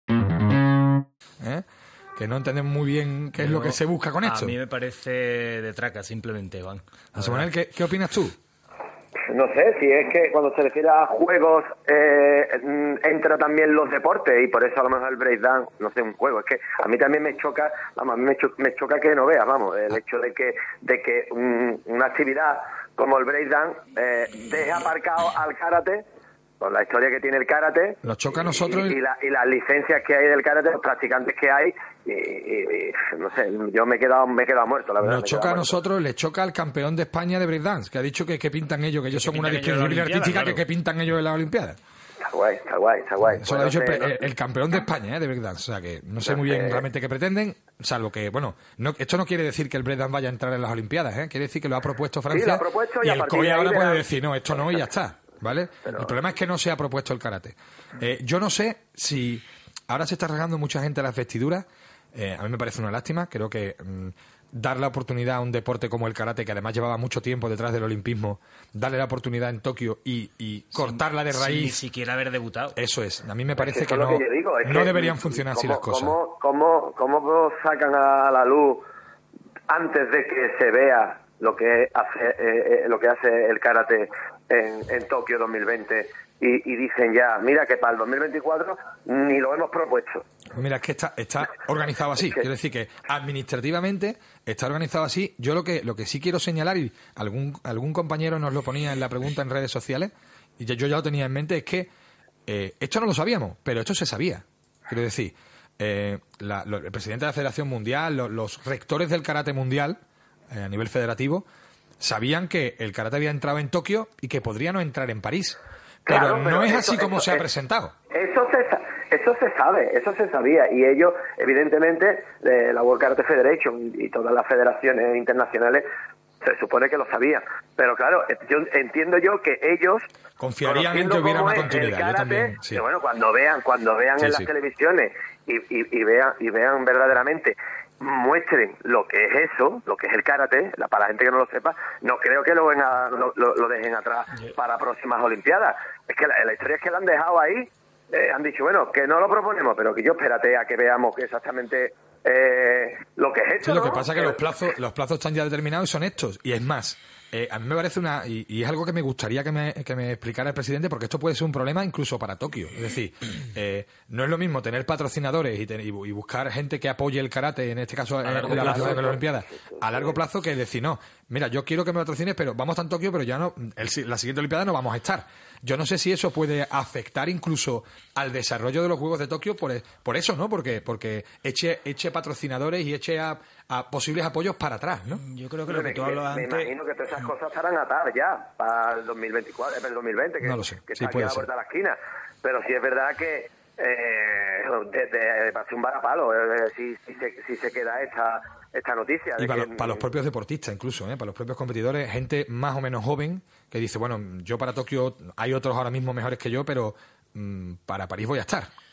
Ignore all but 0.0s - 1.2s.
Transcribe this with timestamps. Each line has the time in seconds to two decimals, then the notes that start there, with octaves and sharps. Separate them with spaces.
0.09 A#2
0.20 G2
0.30 E2
0.40 G#2
0.50 C#3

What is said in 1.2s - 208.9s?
¿eh? Que no entendemos muy bien qué es lo que se busca con esto. A mí me parece de traca, simplemente, Iván. José Manuel, ¿qué, qué opinas tú? No sé, si es que cuando se refiere a juegos eh, mm, entra también los deportes y por eso a lo mejor el breakdance no sé, un juego. Es que a mí también me choca, vamos, a mí me, me choca que no veas, vamos, el hecho de que de que mm, una actividad como el breakdance eh, deje aparcado al karate con la historia que tiene el karate. Nos choca a nosotros Y, y la- y las licencias que hay del karate, los practicantes que hay, y, y- y, no sé, yo me he quedado, me he quedado muerto, la verdad. Nos choca a muerto. nosotros, le choca al campeón de España de breakdance, que ha dicho que, que pintan ellos, que ellos son una disciplina artística claro. que, que pintan ellos en las Olimpiadas. Está guay, está guay, está guay. Eso lo ha dicho el, no sé, pe- no- el campeón de España ¿eh? de breakdance. O sea que no sé No muy bien sé. realmente qué pretenden, salvo que, bueno, no, esto no quiere decir que el breakdance vaya a entrar en las Olimpiadas, ¿eh? quiere decir que lo ha propuesto Francia. lo ha propuesto y a el COI ahora puede decir, no, esto no y ya está. ¿Vale? el problema es que no se ha propuesto el karate. Eh, yo no sé si ahora se está rasgando mucha gente las vestiduras. eh, a mí me parece una lástima. Creo que mm, dar la oportunidad a un deporte como el karate, que además llevaba mucho tiempo detrás del olimpismo, darle la oportunidad en Tokio y, y cortarla de Sin raíz. ni siquiera haber debutado. Eso es. A mí me parece que no, que digo, no que, deberían funcionar así ¿cómo- las cosas. ¿cómo, cómo, cómo sacan a la luz antes de que se vea lo que hace, eh, eh, lo que hace el karate en, en Tokio 2020 y, y dicen ya, mira que para el 2024 ni lo hemos propuesto? Mira, es que está, está organizado así. Quiero decir que administrativamente está organizado así. Yo lo que, lo que sí quiero señalar, y algún, algún compañero nos lo ponía en la pregunta en redes sociales, y yo ya lo tenía en mente, es que eh, esto no lo sabíamos, pero esto se sabía. Quiero decir, eh, la- lo- el presidente de la Federación Mundial, lo- los rectores del karate mundial, eh, a nivel federativo, sabían que el karate había entrado en Tokio y que podría no entrar en París. Pero, Claro, no es eso- así como eso se ha es- presentado. Eso se, eso se sabe, eso se sabía. Y ellos, evidentemente, eh, la World Karate Federation y todas las federaciones internacionales, se supone que lo sabían. Pero claro, yo entiendo yo que ellos... Confiarían en que hubiera una continuidad, yo también, sí. que bueno, cuando vean, cuando vean Sí, en sí. las televisiones y, y, y vean, y vean verdaderamente muestren lo que es eso, lo que es el karate, la- para la gente que no lo sepa, no creo que lo, ven a- lo, dejen atrás para próximas Olimpiadas. Es que la, la historia es que lo han dejado ahí, eh, han dicho, bueno, que no lo proponemos, pero que yo espérate a que veamos que exactamente eh, lo que es esto. Sí, lo que pasa es que los plazos, los plazos están ya determinados y son estos. Y es más, eh, a mí me parece una. Y, y es algo que me gustaría que me, que me explicara el presidente, porque esto puede ser un problema incluso para Tokio. Es decir, eh, no es lo mismo tener patrocinadores y, ten- y bu- y buscar gente que apoye el karate, en este caso en, largo en la, plazo. en la Olimpiada, a largo plazo que decir, no, mira, yo quiero que me patrocines, pero vamos a en Tokio, pero ya no. el si- la siguiente Olimpiada no vamos a estar. Yo no sé si eso puede afectar incluso al desarrollo de los Juegos de Tokio por, por eso, ¿no? Porque, porque eche, eche patrocinadores y eche a, a posibles apoyos para atrás, ¿no? Yo creo que lo que tú me imagino que todas esas cosas estarán atadas ya para el 2024, eh, para el 2020, que, No lo sé, que sí está aquí puede a la ser. vuelta de la esquina. Pero sí es verdad que eh, de, ser un varapalo eh, si, si, se, si se queda esta, esta noticia. Y para, que- los, para los propios deportistas, incluso, ¿eh? para los propios competidores, gente más o menos joven que dice, bueno, yo para Tokio hay otros ahora mismo mejores que yo, pero mm, para París voy a estar.